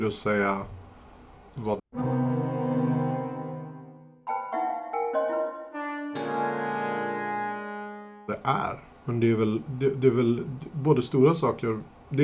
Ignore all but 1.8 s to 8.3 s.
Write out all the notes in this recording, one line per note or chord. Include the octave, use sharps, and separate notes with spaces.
C3 D#3 B3 C4
B4 C5 G5 A5 B5
D#4 E4 B4 E5 F#5 C#6
F5
A#4 G5 G#5
C#4 C5 C#5 D#5 C6
E4 F4 B4
D4
A#2 D3 G#3 C#4 G#4 G#5